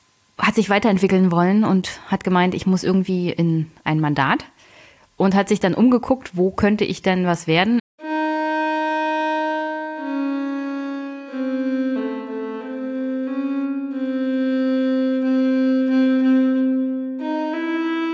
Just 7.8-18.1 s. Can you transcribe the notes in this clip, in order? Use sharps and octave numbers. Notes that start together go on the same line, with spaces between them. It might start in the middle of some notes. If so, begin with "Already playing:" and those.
D#4
C#4
C4
A3
A3
C4
C#4
C4
C4
C4
C4
D#4
E4